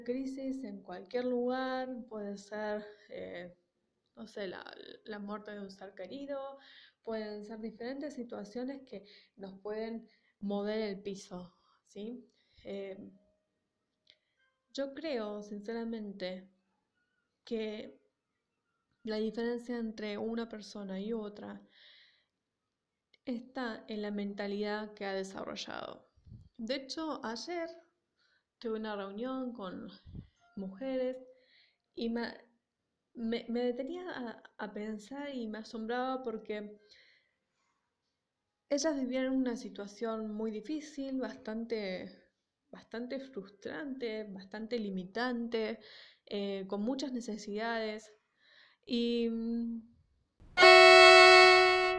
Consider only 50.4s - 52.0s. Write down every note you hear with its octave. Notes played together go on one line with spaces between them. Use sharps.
F#4 E5